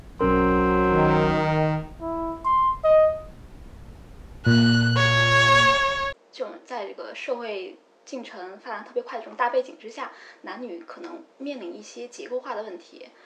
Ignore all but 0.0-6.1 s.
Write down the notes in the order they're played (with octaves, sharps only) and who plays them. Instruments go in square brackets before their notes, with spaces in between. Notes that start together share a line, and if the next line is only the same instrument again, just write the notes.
[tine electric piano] B1 C#4 A#4 [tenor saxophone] F#3 [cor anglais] C4
[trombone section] D#3
[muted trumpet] E4
C6
D#5
[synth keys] A#2 [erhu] F#6
[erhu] C#5